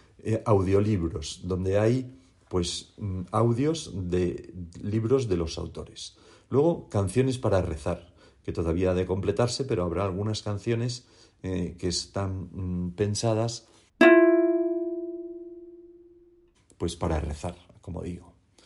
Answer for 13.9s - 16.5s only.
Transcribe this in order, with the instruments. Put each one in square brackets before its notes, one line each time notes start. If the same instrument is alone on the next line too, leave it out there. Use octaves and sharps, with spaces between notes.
[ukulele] E4 F4